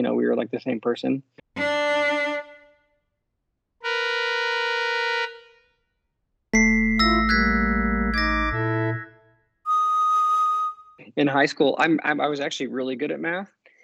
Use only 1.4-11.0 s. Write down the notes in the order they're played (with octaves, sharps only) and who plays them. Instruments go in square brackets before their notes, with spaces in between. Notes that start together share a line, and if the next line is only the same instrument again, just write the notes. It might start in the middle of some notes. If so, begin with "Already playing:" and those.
[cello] D4
[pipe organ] A#4 B4
[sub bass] D#1 [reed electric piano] A3 [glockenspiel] B6 C7
[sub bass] A1 [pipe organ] E4 F4 [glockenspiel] E6 A#6
[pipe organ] G3 A#3 [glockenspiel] F#6 G#6 B6
[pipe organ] D#4 D6 [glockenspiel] G#6 A#6
[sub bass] A#2 [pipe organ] E4 A4 E5
[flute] D#6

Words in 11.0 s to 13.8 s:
In high school I'm, I'm i was actually really good at math